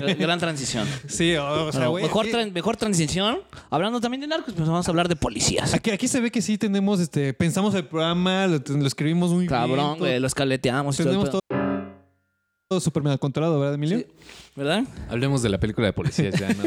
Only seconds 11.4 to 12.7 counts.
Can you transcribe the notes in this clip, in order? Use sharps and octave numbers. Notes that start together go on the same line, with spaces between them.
F#2 C#3 G3